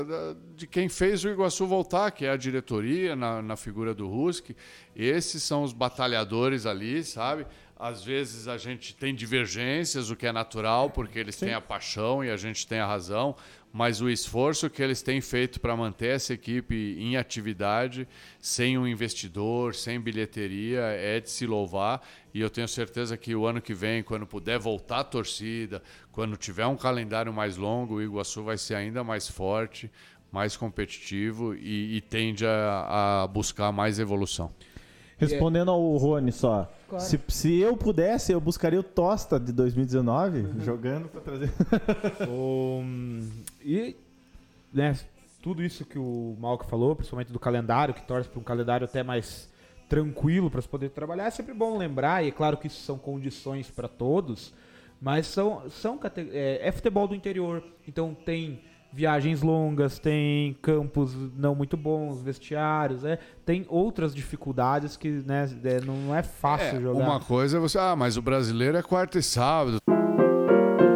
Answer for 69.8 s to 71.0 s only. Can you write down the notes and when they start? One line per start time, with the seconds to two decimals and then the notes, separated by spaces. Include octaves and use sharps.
69.88 F3 G#3 E4
70.18 F3 C4 G4 C5
70.48 G3 A#3 F4 A#4 C#5
70.79 F3 A#3 F4 C5